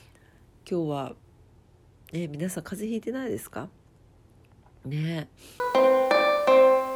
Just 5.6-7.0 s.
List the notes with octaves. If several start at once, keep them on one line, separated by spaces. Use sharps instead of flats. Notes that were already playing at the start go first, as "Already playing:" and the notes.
Already playing: B4
C4
D5
C4